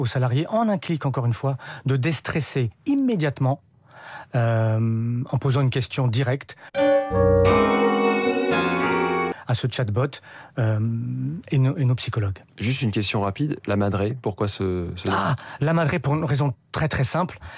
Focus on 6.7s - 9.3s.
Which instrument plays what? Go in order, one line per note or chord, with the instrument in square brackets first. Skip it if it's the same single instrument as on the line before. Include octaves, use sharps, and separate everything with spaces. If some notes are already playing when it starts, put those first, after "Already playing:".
[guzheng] D4 G5 [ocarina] C#5
[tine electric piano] B1 F#2 C#5 [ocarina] A#4
[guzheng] E3 C4 D#4 [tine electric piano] G#3 C#4 D6 [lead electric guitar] F#4
[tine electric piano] B3 C#4
[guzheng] F2 F4 G#5
G4 G#4 A#4